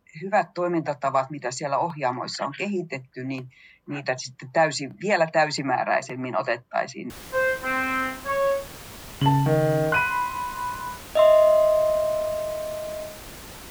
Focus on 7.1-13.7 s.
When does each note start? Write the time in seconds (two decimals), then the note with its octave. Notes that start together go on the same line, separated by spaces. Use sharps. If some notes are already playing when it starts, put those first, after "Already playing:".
7.33 C5
7.63 C4
8.25 C#5
9.21 C#3 A5 F#7
9.46 D#3
9.92 B5 C6 F#6 D#7
11.15 D#5 E5 C6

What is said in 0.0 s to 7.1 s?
hyvät toimintatavat, mitä siellä ohjaamoissa on kehitetty, niin niitä sitten täysin, vielä täysimääräisemmin otettaisiin